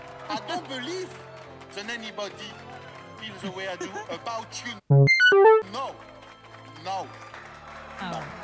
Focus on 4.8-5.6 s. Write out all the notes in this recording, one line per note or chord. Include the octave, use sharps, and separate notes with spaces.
C#3
C7
F#6
G4
A4